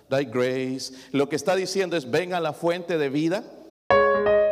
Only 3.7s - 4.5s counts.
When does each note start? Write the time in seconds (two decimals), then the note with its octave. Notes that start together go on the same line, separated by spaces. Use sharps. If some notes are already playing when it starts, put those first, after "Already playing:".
3.90 G#3 C#5
4.14 G#3
4.26 D#5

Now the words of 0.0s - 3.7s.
grace. Lo que está diciendo es, ven a la fuente de vida,